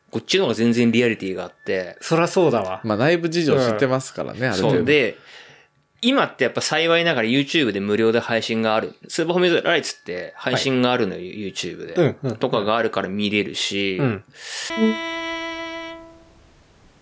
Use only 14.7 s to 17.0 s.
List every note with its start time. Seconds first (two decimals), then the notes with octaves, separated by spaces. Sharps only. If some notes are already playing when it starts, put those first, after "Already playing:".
Already playing: E4
14.78 A3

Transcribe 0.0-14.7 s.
こっちの方が全然リアリティがあって、そらそうだわ。まあ内部事情知ってますからね、ある程度。そうで、今ってやっぱ幸いながら YouTube で無料で配信がある。スーパーフォーミュライツって配信があるのよ、YouTube で、うんうんとかがあるから見れるし、うん。